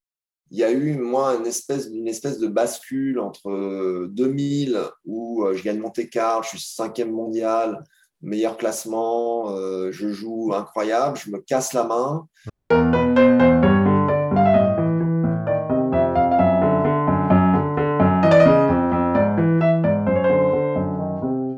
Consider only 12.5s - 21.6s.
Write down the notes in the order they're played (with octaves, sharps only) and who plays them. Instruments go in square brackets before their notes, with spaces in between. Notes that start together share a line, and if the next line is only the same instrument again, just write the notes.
[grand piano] E2 A#4
B2 B4
B2 C5
E2 C5
G2 C#5
D3
D3 D5
G2
F5
E5
A2 D#5
E3
E3
A2
D#3 D5
C3 D#5
F2 E5
F2 F5
F5
F#2 E5
D3
D3
F#2
F#2
D3
D3
F#2
E3 D#5
D5
D#5
C#3
F2
F2
G#2 D5
E3
E3 E5
G#2 D5
F#2 C5
C#5
C5
D3
D3
F#2
D#3
C3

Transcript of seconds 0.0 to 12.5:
il y a eu moi une espèce, une espèce de bascule entre 2000 où euh, je gagne Monte Carlo, je suis cinquième mondial, meilleur classement, je joue incroyable, je me casse la main.